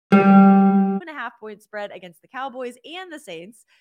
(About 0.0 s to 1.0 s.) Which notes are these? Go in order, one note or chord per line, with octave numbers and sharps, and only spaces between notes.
G3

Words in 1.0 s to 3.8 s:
and a half point spread against the Cowboys and the Saints.